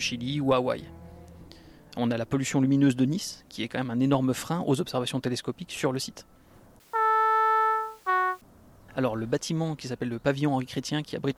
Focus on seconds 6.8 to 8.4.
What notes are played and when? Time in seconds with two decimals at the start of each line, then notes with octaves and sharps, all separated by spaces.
6.95 A4
8.07 F#4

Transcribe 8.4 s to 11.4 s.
Alors le bâtiment qui s'appelle le pavillon Henri Chrétien qui abrite